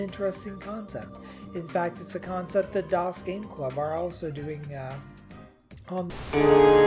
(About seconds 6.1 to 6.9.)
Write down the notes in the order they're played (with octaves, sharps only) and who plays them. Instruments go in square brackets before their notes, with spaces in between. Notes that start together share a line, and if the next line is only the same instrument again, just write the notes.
[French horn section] A#2 G#3 D#4 G#4 [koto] D3